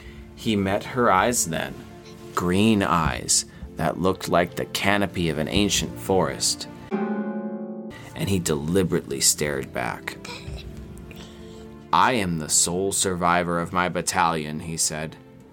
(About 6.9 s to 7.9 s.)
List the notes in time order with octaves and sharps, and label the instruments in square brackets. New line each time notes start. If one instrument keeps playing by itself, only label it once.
[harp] F3 G#3 A3 C#4 F#4 G4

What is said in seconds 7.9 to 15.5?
and he deliberately stared back. I am the sole survivor of my battalion, he said.